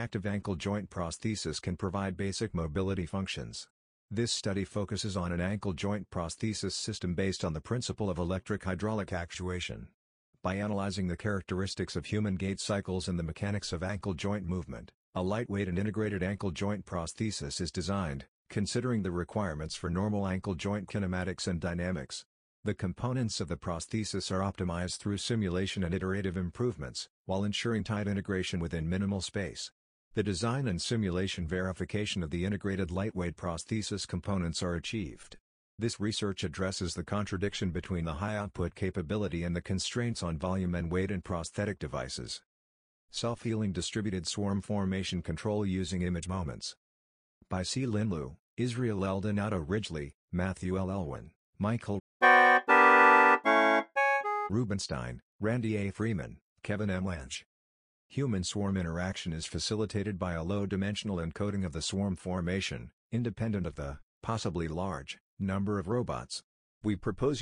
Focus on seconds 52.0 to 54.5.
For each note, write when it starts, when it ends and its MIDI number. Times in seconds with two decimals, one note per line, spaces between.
52.22 52.57 59
52.22 52.57 66
52.22 52.57 72
52.22 52.57 74
52.22 52.57 79
52.22 52.57 85
52.69 53.34 59
52.69 53.34 62
52.69 53.34 67
52.69 53.34 70
52.69 53.34 71
52.69 53.34 81
53.45 53.79 57
53.45 53.79 61
53.45 53.79 64
53.45 53.79 77
53.45 53.79 85
53.96 54.20 73
53.96 54.20 80
54.24 54.46 68